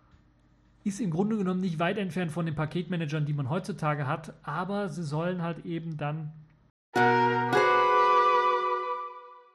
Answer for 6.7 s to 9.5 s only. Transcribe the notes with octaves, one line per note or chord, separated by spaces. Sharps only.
B2 F#4 A#4
F#4 G#4 B4 C5 D6